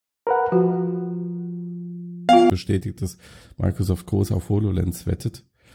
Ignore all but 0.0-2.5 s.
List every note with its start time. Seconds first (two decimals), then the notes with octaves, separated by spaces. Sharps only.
0.27 A#4 B4 F#5
0.52 F3 F#4
2.29 B3 F4 F5